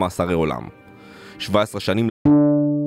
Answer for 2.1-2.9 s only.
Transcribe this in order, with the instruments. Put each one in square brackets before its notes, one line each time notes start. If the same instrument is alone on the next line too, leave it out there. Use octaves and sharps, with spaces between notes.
[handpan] D3 D4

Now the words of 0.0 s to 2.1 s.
מאסרי עולם. 17 שנים